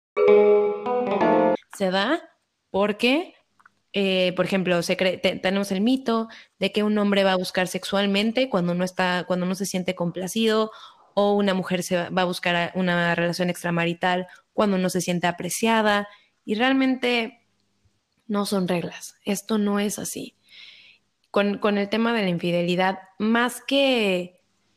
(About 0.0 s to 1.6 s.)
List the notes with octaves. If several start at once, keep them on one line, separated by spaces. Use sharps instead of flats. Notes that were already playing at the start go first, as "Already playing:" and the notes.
G#4 A#4 B4
G#3 G#4
B3
G3 G#3
F3 A3 A#3 D#4 C5